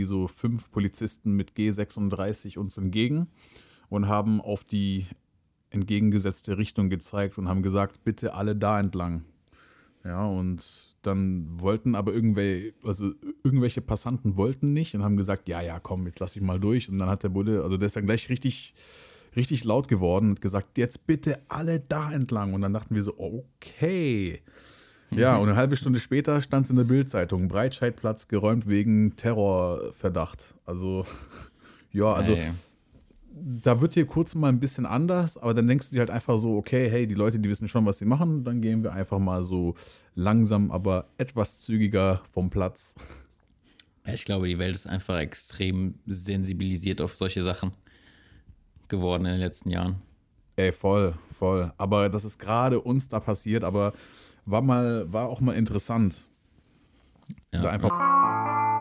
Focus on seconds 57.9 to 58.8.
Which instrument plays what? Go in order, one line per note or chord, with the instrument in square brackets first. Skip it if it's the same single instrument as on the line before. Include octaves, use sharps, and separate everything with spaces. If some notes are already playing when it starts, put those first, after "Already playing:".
Already playing: [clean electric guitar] F3
C#4
A2
D4